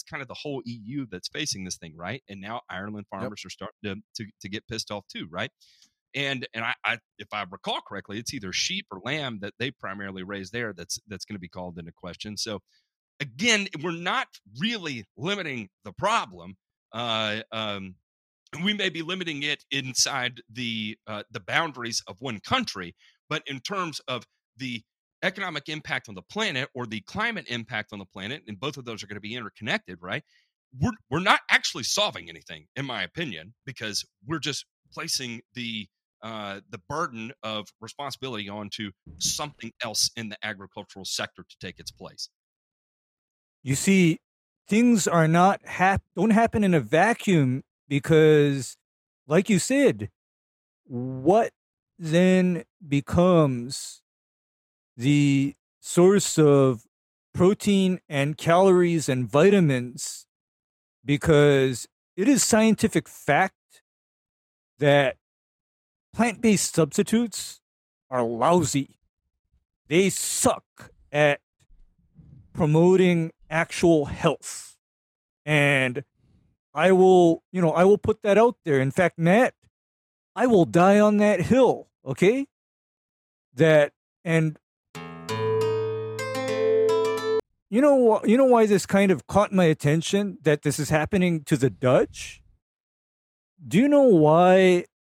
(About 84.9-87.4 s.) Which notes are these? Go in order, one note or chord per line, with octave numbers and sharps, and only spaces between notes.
E2
A2
D#4
C5
C4
A3
E4
D5
A4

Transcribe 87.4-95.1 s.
you know you know why this kind of caught my attention that this is happening to the Dutch? Do you know why